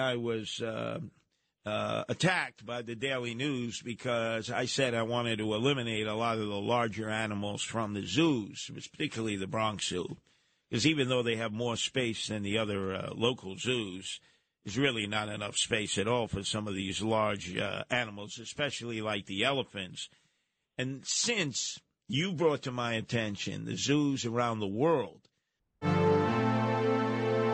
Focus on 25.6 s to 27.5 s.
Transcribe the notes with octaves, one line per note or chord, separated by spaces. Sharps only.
G2 D3 F3 A4
A#2 A3 C4